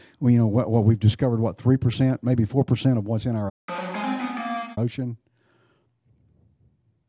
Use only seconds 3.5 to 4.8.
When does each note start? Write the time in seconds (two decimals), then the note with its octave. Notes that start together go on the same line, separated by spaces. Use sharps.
3.69 F3
3.78 F#3
3.95 G#3
4.04 C4
4.21 B3
4.38 A#3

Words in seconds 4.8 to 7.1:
ocean?